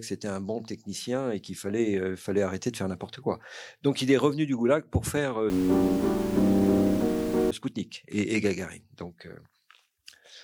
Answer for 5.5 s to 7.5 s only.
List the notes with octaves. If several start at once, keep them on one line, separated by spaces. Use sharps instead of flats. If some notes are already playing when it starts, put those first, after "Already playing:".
Already playing: F#2
A2 G3 D4 F#4
A2 G3 D4 F#4
G2 A#2 G3 C4 D#4
A#2 G3 C4 D#4
F#3 A#3 D#4 F#4
F#3 A#3 D#4 F#4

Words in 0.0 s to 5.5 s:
que c'était un bon technicien et qu'il fallait euh, fallait arrêter de faire n'importe quoi. Donc il est revenu du goulag pour faire euh,